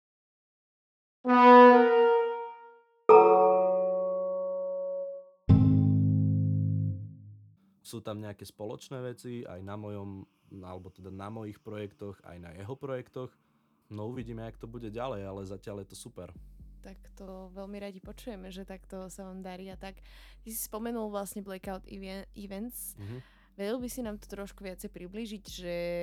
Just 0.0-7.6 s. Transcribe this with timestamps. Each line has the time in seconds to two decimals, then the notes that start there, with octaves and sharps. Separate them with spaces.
1.26 B3
1.72 A#4
3.09 F#3 A4 A#5
5.49 G#2 D#3 G#3 C4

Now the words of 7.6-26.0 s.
Sú tam nejaké spoločné veci aj na mojom, alebo teda na mojich projektoch, aj na jeho projektoch. No uvidíme, jak to bude ďalej, ale zatiaľ je to super. tak to veľmi radi počujeme, že takto sa vám darí a tak. Ty si spomenul vlastne Blackout Events. Mhm. Vedel by si nám to trošku viacej približiť, že